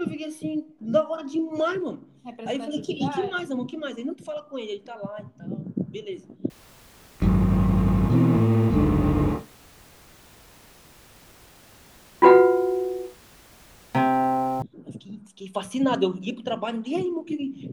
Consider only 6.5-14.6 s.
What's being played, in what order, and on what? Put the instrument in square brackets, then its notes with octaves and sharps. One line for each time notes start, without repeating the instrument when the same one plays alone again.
[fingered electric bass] G#1 F#2
B2 E3 C4
A2 A#3
F#1 C#2 G#2 D3
[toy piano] F4 F#4 B4 F#5
[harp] C3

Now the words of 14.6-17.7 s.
Eu fiquei, fiquei fascinado. Eu ia pro trabalho, e aí, meu querido?